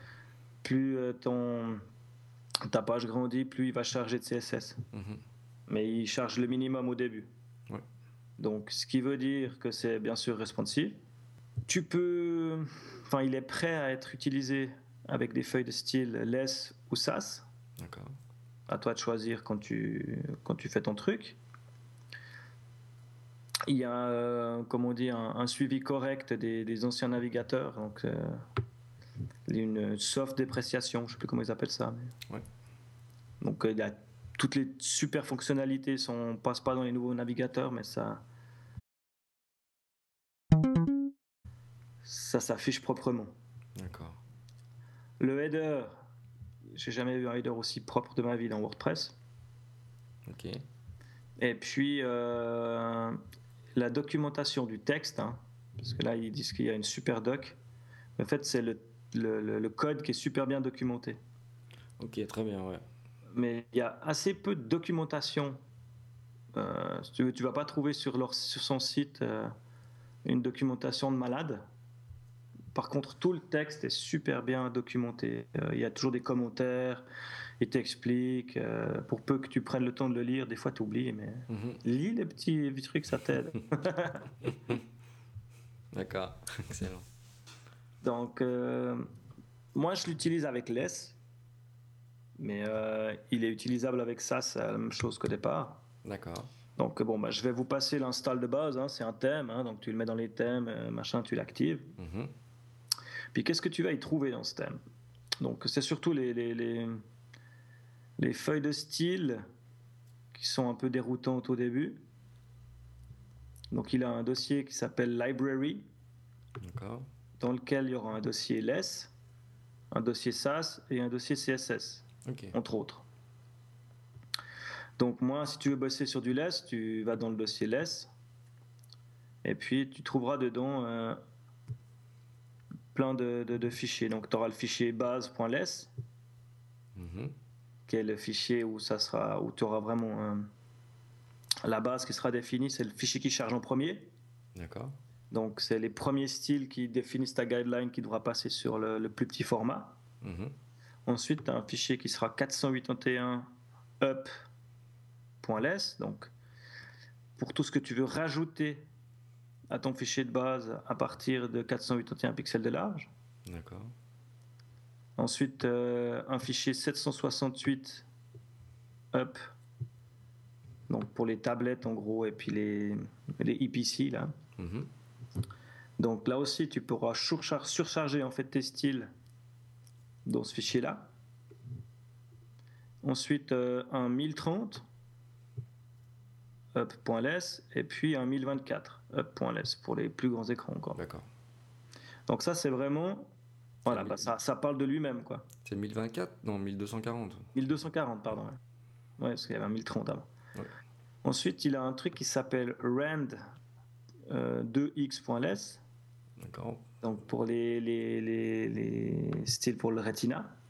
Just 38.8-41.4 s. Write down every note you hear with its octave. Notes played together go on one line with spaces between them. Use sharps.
D#3
C4
E3
C#4